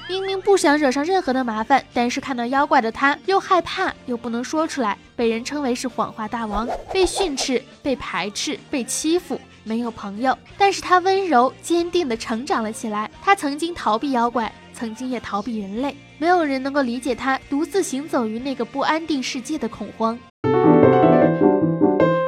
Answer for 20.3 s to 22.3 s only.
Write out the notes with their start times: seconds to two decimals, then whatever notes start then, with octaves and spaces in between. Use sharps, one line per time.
20.44 C3 A4
20.54 F#4
20.63 E3 B3 D4 G4
20.73 A4
20.82 C3 C5
20.93 F#5
21.02 E3 B3 D4 E5
21.12 D5
21.22 E3 C5
21.41 G3 D4 F#4
21.61 E3
21.81 G3 D4 F#4
22.00 E3 C5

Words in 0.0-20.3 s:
明明不想惹上任何的麻烦，但是看到妖怪的他又害怕，又不能说出来，被人称为是谎话大王， 被训斥、被排斥、被欺负，没有朋友。但是他温柔坚定地成长了起来。他曾经逃避妖怪，曾经也逃避人类，没有人能够理解他独自行走于那个不安定世界的恐慌。